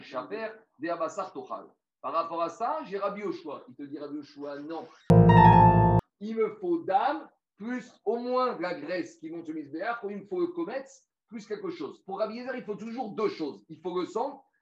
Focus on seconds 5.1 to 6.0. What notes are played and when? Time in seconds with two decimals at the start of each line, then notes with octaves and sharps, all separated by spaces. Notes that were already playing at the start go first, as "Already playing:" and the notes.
Already playing: A#1 A2 E3
5.29 A#5
5.37 A5
5.44 G#5
5.52 A5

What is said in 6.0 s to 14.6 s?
il me faut d'âme plus au moins la graisse qui monte sur Misbéach, il me faut le comète plus quelque chose. Pour Rabbi il faut toujours deux choses. Il faut le sang